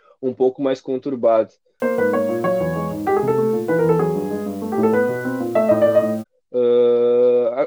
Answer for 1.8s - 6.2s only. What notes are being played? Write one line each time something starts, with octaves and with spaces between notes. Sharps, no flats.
A#3 C5
G#2 B4
A#3 C#5
A#2
F#3 C#5
E2
G#3
G#2
G#3 G4
G#4
C3
A4
A3
A#2
E3 B4
A#4
E2
A4
F#3 G#4
G2
G#3
G2
A3
G4
A2
A4
B3 B4
B2
C4
A#2
A3 E5
A2 D#5
A3 D5
D#5
A2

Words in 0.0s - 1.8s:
um pouco mais conturbado.